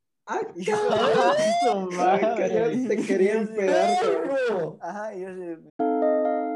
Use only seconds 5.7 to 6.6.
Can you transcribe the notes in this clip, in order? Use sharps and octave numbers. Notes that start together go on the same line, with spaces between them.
C4 D#4 A4 F5
D#5
F5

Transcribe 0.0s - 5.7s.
¡Ah, te querían pedar. Ajá, y yo así,